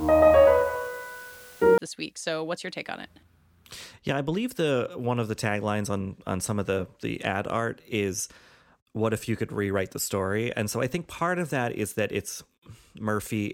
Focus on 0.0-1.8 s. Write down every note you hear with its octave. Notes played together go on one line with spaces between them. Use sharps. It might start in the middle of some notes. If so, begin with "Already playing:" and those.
Already playing: D#2 D#3
D#5
D#5
C#5
B4
F#3 A#4